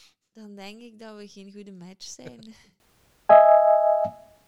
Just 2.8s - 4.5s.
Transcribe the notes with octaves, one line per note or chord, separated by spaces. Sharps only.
D#5 E5 G#5